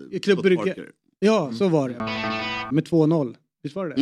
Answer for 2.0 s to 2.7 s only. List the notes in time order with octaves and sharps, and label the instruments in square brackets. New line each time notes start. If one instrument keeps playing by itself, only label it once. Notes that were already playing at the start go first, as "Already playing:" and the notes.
Already playing: [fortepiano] A2
[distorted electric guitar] B3
A3
[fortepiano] A2
[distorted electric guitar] A3
B3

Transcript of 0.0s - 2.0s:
Parker. Ja, så var det.